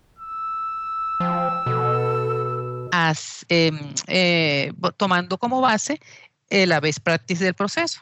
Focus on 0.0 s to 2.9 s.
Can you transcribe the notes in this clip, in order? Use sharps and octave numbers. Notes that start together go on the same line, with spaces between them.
E6
F3 G5
B2 A4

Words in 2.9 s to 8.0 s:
em, eh, tomando como base eh, la best practice del proceso.